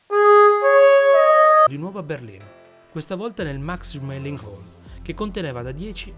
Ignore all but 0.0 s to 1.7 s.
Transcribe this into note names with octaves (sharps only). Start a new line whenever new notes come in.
G#4
C#5
D#5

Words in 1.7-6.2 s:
di nuovo a Berlino, questa volta nel Max Schmeling Hall, che conteneva da 10